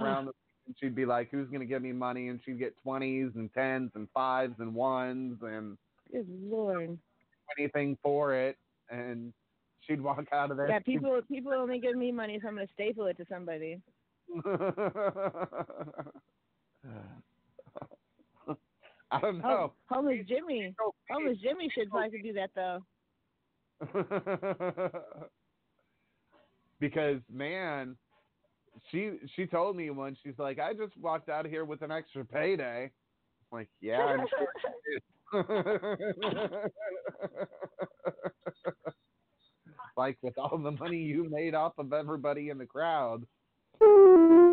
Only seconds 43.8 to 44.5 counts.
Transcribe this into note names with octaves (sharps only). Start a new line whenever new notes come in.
A4
G#4
G4
F#4
E4
E4
F4